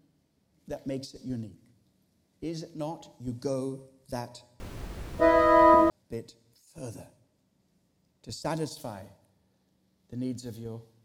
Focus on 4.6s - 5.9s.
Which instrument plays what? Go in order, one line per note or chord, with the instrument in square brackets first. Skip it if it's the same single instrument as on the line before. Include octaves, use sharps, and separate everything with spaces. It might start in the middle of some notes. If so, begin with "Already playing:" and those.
[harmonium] E4 B4 D#5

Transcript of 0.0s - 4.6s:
that makes it unique? Is it not you go that